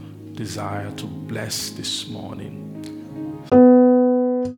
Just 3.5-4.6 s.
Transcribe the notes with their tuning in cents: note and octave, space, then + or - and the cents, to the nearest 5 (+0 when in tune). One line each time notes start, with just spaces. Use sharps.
B3 +20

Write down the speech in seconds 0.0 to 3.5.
desire to bless this morning.